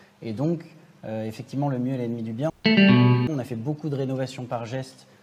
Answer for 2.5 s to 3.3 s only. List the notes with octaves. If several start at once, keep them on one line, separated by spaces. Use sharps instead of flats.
A3
G3
B2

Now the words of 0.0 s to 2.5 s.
Et donc, euh, effectivement, le mieux est l'ennemi du bien.